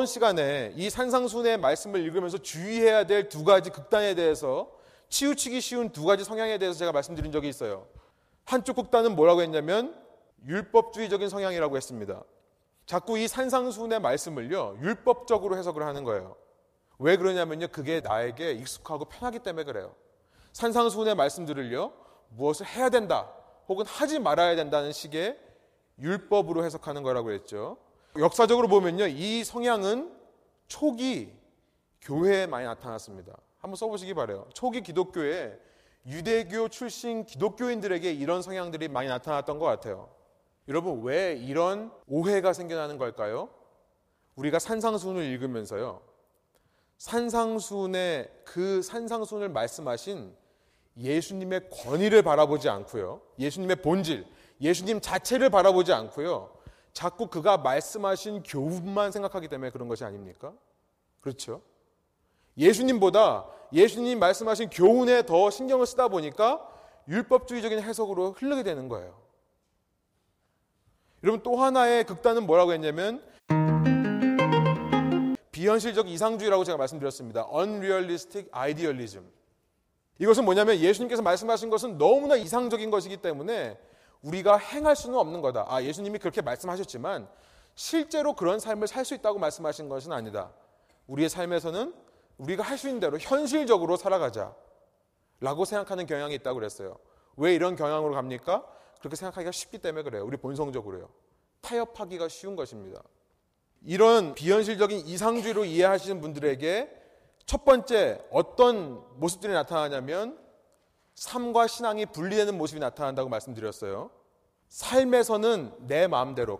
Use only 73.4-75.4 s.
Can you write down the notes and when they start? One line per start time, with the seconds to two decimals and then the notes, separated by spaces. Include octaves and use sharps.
73.50 D#3
73.68 D#2
73.86 C4
74.04 G#3
74.22 C4
74.39 D#3 C5
74.52 A#4
74.57 D#2
74.66 C5
74.75 D#2
74.92 C4 G#4
75.12 F4